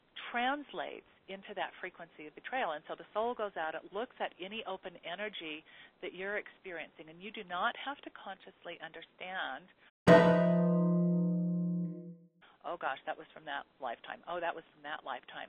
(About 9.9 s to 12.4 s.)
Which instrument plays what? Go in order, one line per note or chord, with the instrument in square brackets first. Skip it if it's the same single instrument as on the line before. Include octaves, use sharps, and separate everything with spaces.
[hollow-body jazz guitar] F3 D#4 B4 E5